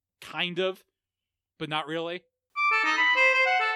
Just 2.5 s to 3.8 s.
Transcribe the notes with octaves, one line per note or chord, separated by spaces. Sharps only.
D6
A4
D#4
B5
C5
C5
F#5
A4